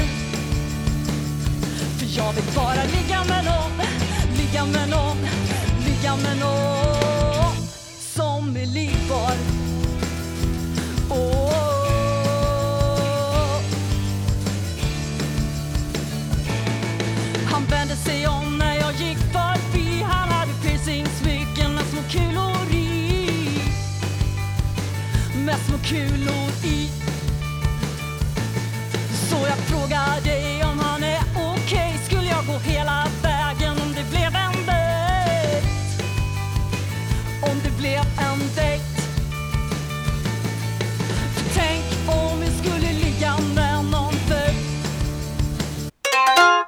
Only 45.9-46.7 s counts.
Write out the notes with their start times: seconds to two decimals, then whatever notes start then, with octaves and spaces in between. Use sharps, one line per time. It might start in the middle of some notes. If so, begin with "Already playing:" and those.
46.05 C#5
46.12 C4 C5
46.27 G5
46.36 F4 G#4 F5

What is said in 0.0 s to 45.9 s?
jag vill bara ligga med någon, ligga med någon, ligga med någon som är likbar Oh. Han vände sig om när jag gick förbi. Han hade piercingsmycken med små kulor i. Med små kulor i. Så jag frågade om han är blev en dejt Tänk om vi skulle ligga med någon ful.